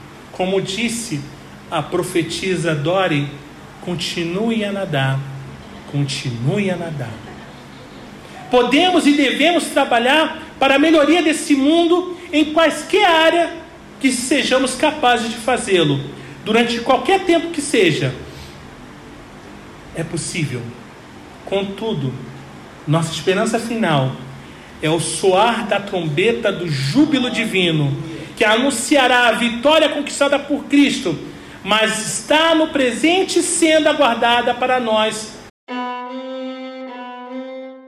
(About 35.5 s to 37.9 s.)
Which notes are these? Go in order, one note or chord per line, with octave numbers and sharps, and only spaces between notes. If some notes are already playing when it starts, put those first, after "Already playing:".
B3
C4
B3
C4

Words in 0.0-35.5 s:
Como disse a profetisa Dori, continue a nadar, continue a nadar. Podemos e devemos trabalhar para a melhoria desse mundo em quaisquer área que sejamos capazes de fazê-lo, durante qualquer tempo que seja. É possível. Contudo, nossa esperança final é o soar da trombeta do júbilo divino, que anunciará a vitória conquistada por Cristo, mas está no presente sendo aguardada para nós